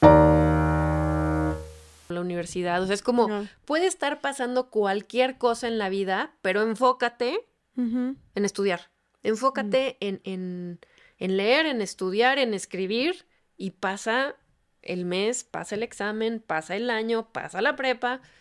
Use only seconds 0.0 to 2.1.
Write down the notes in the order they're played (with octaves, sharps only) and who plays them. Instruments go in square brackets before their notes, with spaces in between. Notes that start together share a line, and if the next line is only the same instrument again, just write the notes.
[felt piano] D#2 D5 A#5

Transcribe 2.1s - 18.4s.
la universidad. O sea, es como, puede estar pasando cualquier cosa en la vida, pero enfócate en estudiar. Enfócate mm. en, en, en leer, en estudiar, en escribir y pasa el mes, pasa el examen, pasa el año, pasa la prepa,